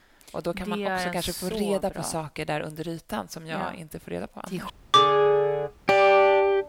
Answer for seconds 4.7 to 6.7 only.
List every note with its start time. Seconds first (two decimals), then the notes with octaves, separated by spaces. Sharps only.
4.94 D3 G#4 D6
5.89 D4 G4